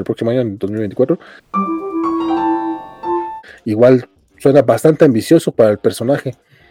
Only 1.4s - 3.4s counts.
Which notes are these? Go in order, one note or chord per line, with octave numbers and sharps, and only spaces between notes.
G3 D6
E4
G4
E4
C#6
A#5
G5
A5
F4 A5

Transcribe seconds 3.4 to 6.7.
igual suena bastante ambicioso para el personaje.